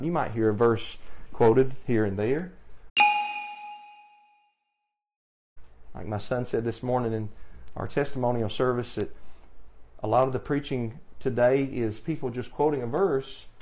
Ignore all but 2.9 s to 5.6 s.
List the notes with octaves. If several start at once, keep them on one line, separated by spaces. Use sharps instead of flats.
G#5 D#7 F7